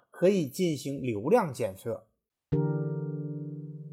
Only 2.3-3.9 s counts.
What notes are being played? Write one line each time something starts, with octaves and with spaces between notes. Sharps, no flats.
D3 E3 D4 G4 A#4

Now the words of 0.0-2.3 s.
可以进行流量检测，